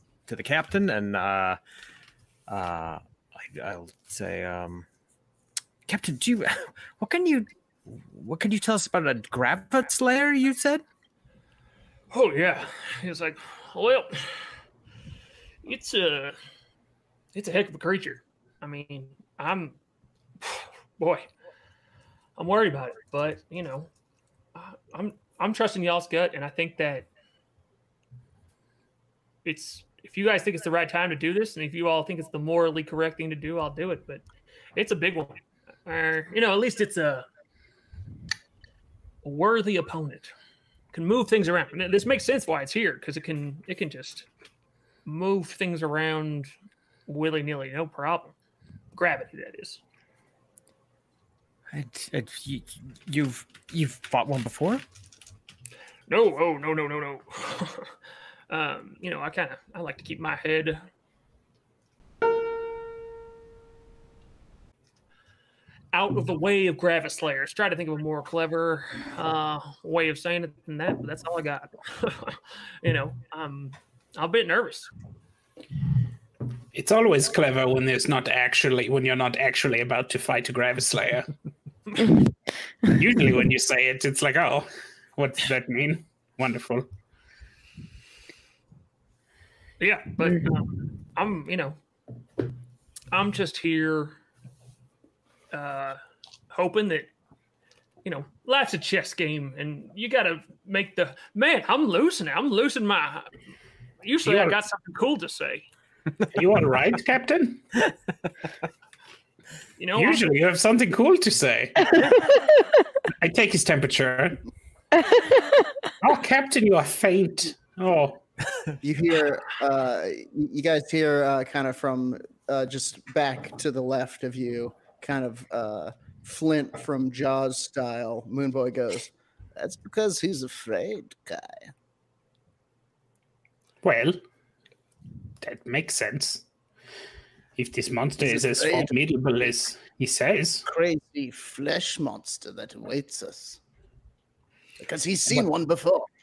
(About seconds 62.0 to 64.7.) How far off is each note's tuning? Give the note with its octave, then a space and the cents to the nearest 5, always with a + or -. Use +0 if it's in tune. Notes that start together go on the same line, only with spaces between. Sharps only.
A#4 -30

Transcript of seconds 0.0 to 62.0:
to the captain and uh, uh, I, I'll say, um, Captain, do you what can you what can you tell us about a Gravislayer? You said. Oh yeah. He's like, well, it's a, it's a heck of a creature. I mean, I'm, boy, I'm worried about it, but you know, I'm I'm trusting y'all's gut, and I think that it's if you guys think it's the right time to do this, and if you all think it's the morally correct thing to do, I'll do it. But it's a big one, or you know, at least it's a, a worthy opponent can move things around. And this makes sense why it's here because it can it can just move things around willy nilly, no problem. Gravity, that is. It, it, you, you've you've fought one before. No, oh no, no, no, no. um, you know, I kind of I like to keep my head